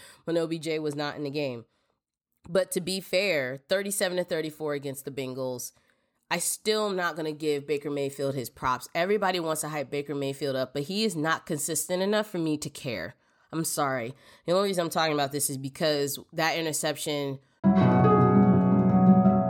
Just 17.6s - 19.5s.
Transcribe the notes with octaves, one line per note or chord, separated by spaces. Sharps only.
F#3 E4
B2 F#4
F#4
B2 G#4
B2
F#3
B2
F#3
F#3
F#3
F#3 E5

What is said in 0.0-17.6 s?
when OBJ was not in the game. But to be fair, 37 to 34 against the Bengals, I still am not going to give Baker Mayfield his props. Everybody wants to hype Baker Mayfield up, but he is not consistent enough for me to care. I'm sorry. The only reason I'm talking about this is because that interception